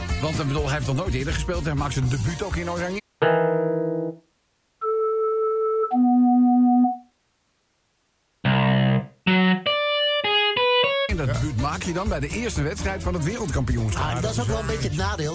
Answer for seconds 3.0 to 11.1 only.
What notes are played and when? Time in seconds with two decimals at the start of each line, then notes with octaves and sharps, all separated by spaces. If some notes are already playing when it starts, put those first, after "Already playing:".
3.22 D#3 E3
4.82 A4
5.92 B3
8.45 C2
9.27 F#3
9.67 D5
10.24 G#4
10.57 B4
10.84 C#5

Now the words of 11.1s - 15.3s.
En dat debuut maak je dan bij de eerste wedstrijd van het wereldkampioenschap. Ah, dat is ook wel een beetje het nadeel.